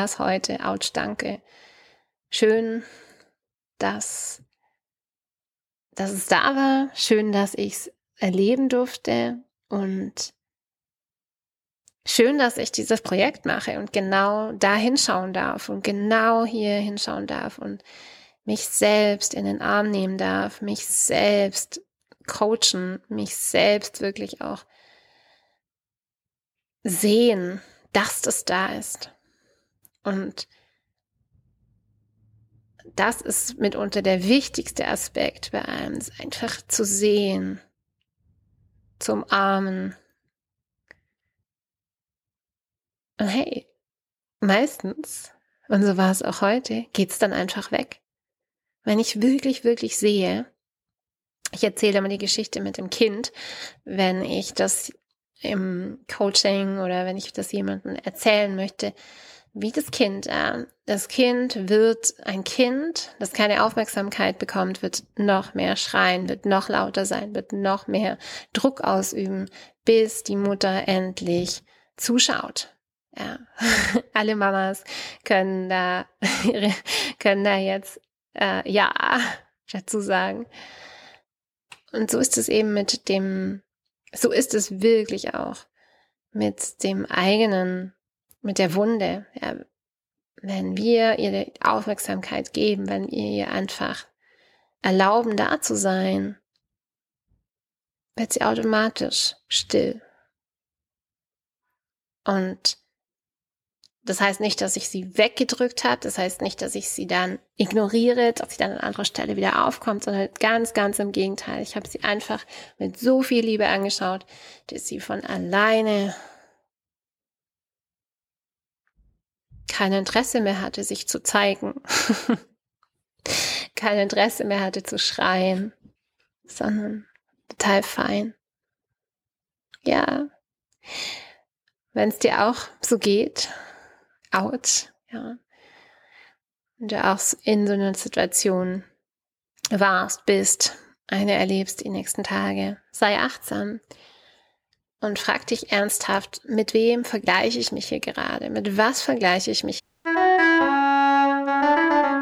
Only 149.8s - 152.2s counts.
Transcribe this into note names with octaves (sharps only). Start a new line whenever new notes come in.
E4
F#4
E4
C#4
C#4
D4
E4
D4
C#4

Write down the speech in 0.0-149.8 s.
es heute. Ouch, danke. Schön, dass, dass es da war. Schön, dass ich es erleben durfte und schön, dass ich dieses Projekt mache und genau da hinschauen darf und genau hier hinschauen darf und mich selbst in den Arm nehmen darf, mich selbst coachen, mich selbst wirklich auch sehen, dass das da ist. Und das ist mitunter der wichtigste Aspekt bei allem, einfach zu sehen, zu umarmen. Und hey, meistens, und so war es auch heute, geht's dann einfach weg. Wenn ich wirklich, wirklich sehe, ich erzähle immer die Geschichte mit dem Kind, wenn ich das im Coaching oder wenn ich das jemandem erzählen möchte, wie das Kind, äh, das Kind wird ein Kind, das keine Aufmerksamkeit bekommt, wird noch mehr schreien, wird noch lauter sein, wird noch mehr Druck ausüben, bis die Mutter endlich zuschaut. Ja, alle Mamas können da, können da jetzt äh, ja dazu sagen. Und so ist es eben mit dem, so ist es wirklich auch mit dem eigenen, mit der Wunde. Ja, wenn wir ihr Aufmerksamkeit geben, wenn wir ihr einfach erlauben, da zu sein, wird sie automatisch still. Und das heißt nicht, dass ich sie weggedrückt habe. Das heißt nicht, dass ich sie dann ignoriere, dass sie dann an anderer Stelle wieder aufkommt, sondern ganz, ganz im Gegenteil. Ich habe sie einfach mit so viel Liebe angeschaut, dass sie von alleine kein Interesse mehr hatte, sich zu zeigen. kein Interesse mehr hatte zu schreien, sondern total fein. Ja. Wenn es dir auch so geht, Autsch, ja. und du auch in so einer Situation warst, bist, eine erlebst die nächsten Tage. Sei achtsam und frag dich ernsthaft, mit wem vergleiche ich mich hier gerade? Mit was vergleiche ich mich